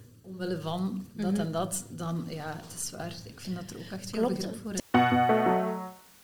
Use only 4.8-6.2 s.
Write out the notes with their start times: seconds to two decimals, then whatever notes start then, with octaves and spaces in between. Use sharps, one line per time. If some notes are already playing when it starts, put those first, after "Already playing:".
4.94 B2 F#5
5.12 B2
5.29 A3
5.46 F#3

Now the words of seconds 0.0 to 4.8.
omwille van dat mhm. en dat, dan ja, het is waar. Ik vind dat er ook echt veel Klopt. begrip voor is.